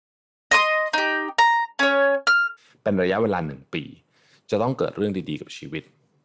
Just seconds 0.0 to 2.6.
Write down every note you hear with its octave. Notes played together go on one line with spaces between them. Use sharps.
D#5 C6 D#6
D#4 G4
A#5
C#4 C#5
F6